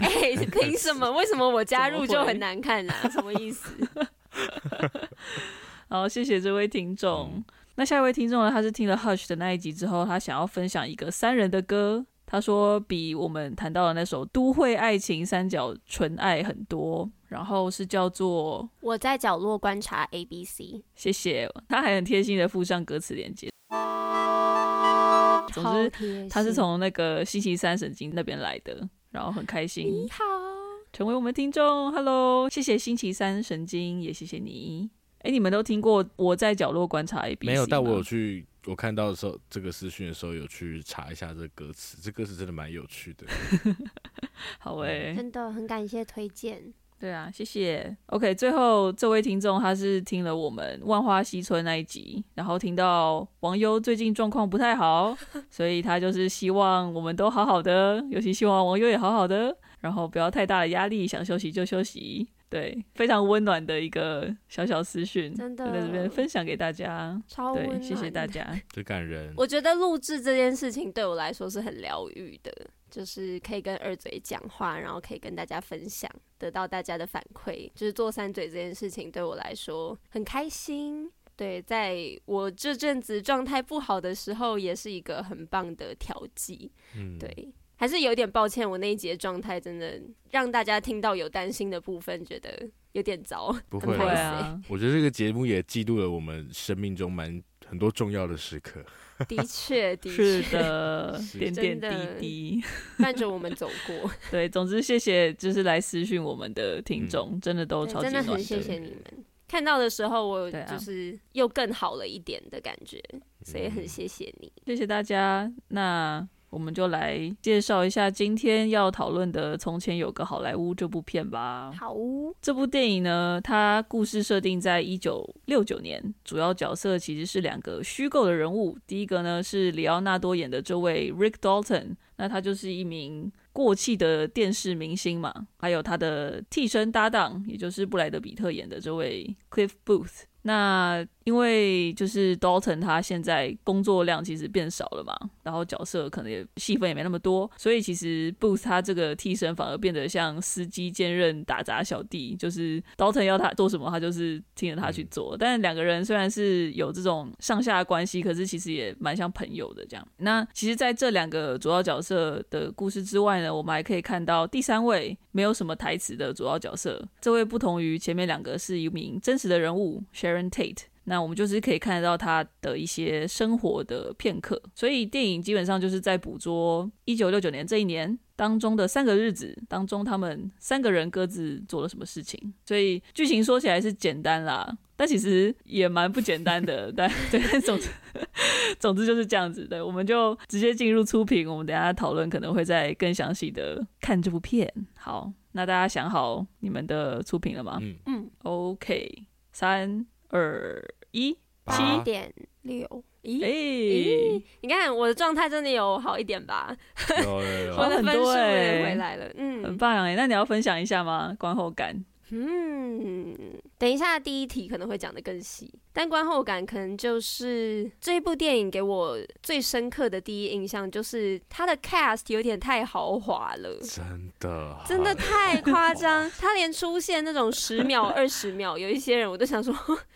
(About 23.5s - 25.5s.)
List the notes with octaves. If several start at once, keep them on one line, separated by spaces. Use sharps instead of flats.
A3 E4 G4 A5
E5
A5
B5
E6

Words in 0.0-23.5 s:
哎、欸，凭什么？为什么我加入就很难看呢、啊？什么意思？好，谢谢这位听众。嗯、那下一位听众呢？他是听了 Hush 的那一集之后，他想要分享一个三人的歌。他说比我们谈到的那首都会爱情三角纯爱很多。然后是叫做我在角落观察 A B C。谢谢，他还很贴心的附上歌词链接。